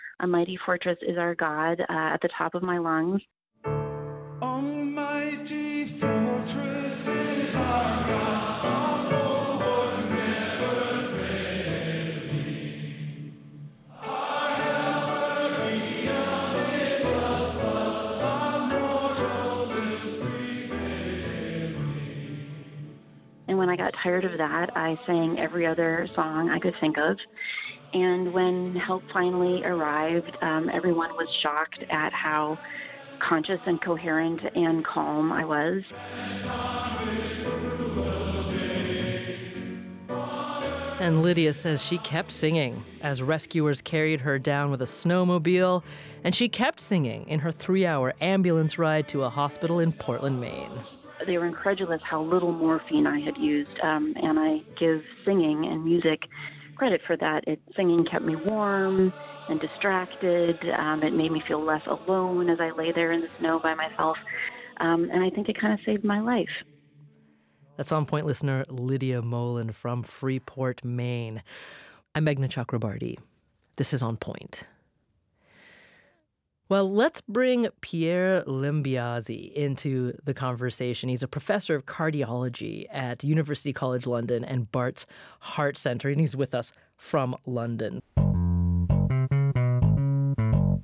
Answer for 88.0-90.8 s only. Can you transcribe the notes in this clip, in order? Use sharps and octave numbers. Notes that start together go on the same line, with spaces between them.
F#1
F2
F#1
C3
C#3
B2
G#1
C#3
A2
F#1